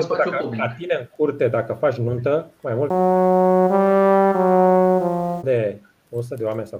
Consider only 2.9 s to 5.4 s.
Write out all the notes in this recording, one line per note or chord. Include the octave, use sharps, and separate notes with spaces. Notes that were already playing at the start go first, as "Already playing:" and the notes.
Already playing: F#3
G3
F#3
F3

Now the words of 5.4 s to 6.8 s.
de 100 de oameni sau